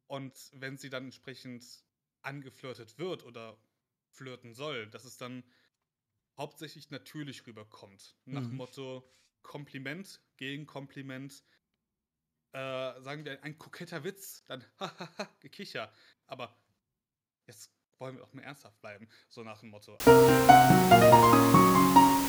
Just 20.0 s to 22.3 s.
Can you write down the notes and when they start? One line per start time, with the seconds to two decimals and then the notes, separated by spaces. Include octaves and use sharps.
20.07 C3 A#4
20.28 C4
20.49 C3 F#5
20.70 F#3
20.91 A#2 F5
21.02 D#5
21.12 A#2 A#5
21.23 C6
21.33 C#4 D#6
21.54 F#3 C#6
21.75 C#3 C6
21.96 C#4 A#5